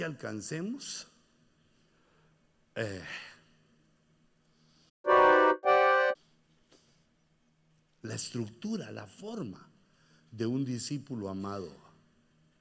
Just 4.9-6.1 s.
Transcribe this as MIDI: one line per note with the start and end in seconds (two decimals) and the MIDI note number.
5.07 5.51 63
5.07 5.51 66
5.07 5.51 67
5.07 5.51 71
5.07 5.51 72
5.07 5.51 74
5.65 6.10 67
5.65 6.10 72
5.65 6.10 74
5.65 6.10 78
5.65 6.10 79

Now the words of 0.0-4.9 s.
alcancemos eh,